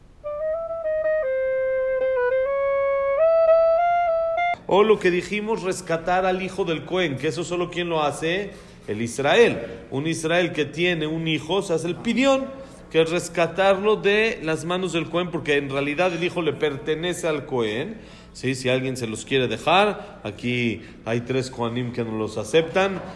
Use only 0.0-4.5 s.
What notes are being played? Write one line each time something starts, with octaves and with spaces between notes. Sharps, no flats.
D5
D#5
E5
E5
D#5
D#5
C5
C5
B4
C5
C#5
E5
E5
F5
E5
F5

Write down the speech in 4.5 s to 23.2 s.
O lo que dijimos, rescatar al hijo del Cohen, que eso solo quien lo hace, el Israel. Un Israel que tiene un hijo, se hace el pidión, que es rescatarlo de las manos del Cohen, porque en realidad el hijo le pertenece al Cohen ¿sí? Si alguien se los quiere dejar, aquí hay tres Koanim que no los aceptan.